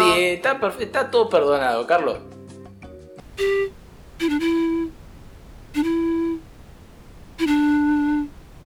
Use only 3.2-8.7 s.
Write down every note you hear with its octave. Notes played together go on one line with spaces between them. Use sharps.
G4
E4
D4
E4
D4
E4
E4
D4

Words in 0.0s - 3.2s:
Está bien, está, todo perdonado, Carlos.